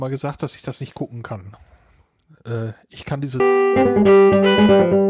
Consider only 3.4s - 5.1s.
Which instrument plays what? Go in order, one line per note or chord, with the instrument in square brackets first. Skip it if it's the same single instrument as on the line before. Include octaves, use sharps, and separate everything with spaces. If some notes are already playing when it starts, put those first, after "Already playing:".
Already playing: [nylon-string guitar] B3 [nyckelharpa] G4
[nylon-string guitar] C4
B3
G#3
[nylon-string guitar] G3 [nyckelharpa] G4
[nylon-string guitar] G3
[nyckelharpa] B4
[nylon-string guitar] G#3
G3
F3
G3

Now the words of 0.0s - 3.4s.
mal gesagt, dass ich das nicht gucken kann. Äh, ich kann diese